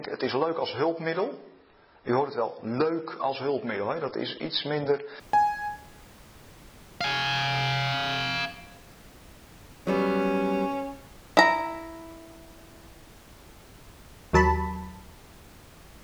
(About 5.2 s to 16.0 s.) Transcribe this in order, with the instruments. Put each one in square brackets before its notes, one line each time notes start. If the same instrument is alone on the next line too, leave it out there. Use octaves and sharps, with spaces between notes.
[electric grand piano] G#5
[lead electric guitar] F5 G#5
[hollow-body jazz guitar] F#3 G3 B3 [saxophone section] C#4
[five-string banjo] E4 A#5
[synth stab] D#2 F#3 A5 B5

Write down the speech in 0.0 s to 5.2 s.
het is leuk als hulpmiddel. U hoort het wel, leuk als hulpmiddel. Hè? Dat is iets minder